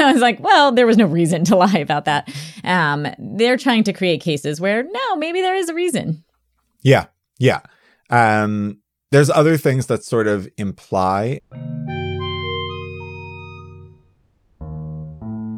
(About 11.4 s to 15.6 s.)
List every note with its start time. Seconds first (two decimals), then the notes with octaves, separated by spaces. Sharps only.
11.52 C3 D#3 A#3
11.88 F#2 G5 A6
12.20 C6
12.43 A#4
12.70 D#6
13.00 A#5
14.61 D#2
15.22 A2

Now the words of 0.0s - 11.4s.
I was like, well, there was no reason to lie about that. Um, they're trying to create cases where no, maybe there is a reason. Yeah. Yeah. Um, there's other things that sort of imply